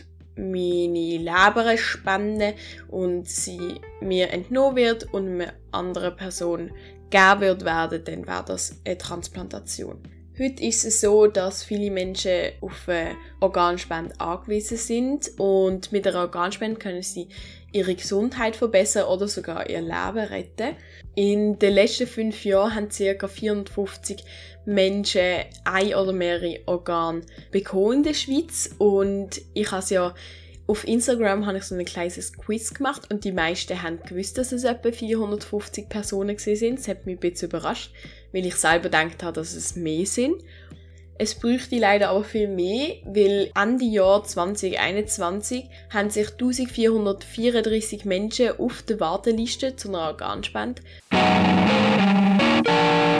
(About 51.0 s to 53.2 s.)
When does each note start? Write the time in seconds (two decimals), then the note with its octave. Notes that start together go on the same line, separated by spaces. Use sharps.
51.13 F#2 F#3 G#3 B3 D#4 F#4
51.66 F#3 G#3 A3 A#4 C5
51.98 G3 G#3
52.39 A#3 D#4 F4 C#5
52.66 E3 D4 A#4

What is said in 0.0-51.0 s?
meine Leber spenden und sie mir entnommen wird und eine andere Person gegeben wird dann wäre das eine Transplantation. Heute ist es so, dass viele Menschen auf eine Organspende angewiesen sind und mit einer Organspende können sie ihre Gesundheit verbessern oder sogar ihr Leben retten. In den letzten fünf Jahren haben ca. 450 Menschen ein oder mehrere Organe bekommen in der Schweiz und ich habe ja auf Instagram habe ich so ein kleines Quiz gemacht und die meisten haben gewusst, dass es etwa 450 Personen sind. Das hat mich ein bisschen überrascht, weil ich selber gedacht habe, dass es mehr sind. Es bräuchte leider aber viel mehr, weil Ende Jahr 2021 haben sich 1434 Menschen auf der Warteliste zu einer Organspende